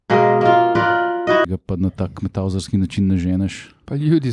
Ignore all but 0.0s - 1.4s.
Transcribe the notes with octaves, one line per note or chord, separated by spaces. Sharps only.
B2 G#3 A#3 D#5
A#3 F4
F4 A#4 B4 D5
E4 F#4 D#5